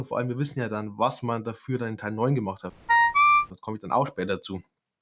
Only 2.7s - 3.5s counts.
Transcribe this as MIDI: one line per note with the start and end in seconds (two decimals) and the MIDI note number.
2.90 3.07 82
3.15 3.39 86